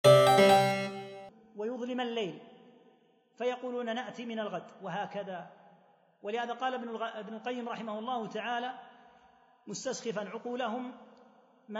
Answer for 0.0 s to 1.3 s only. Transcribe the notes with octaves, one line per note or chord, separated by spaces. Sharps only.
C3 D5
G5
G3
G5